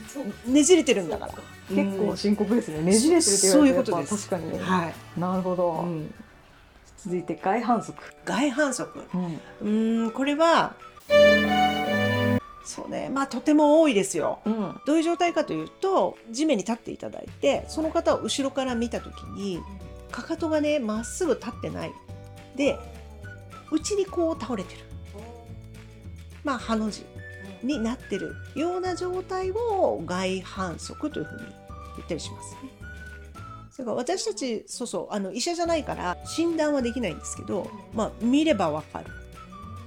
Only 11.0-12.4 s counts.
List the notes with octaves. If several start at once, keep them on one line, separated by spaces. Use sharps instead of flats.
E2 D3 G#3 D5
F#5
G#2 G#3 B3 D5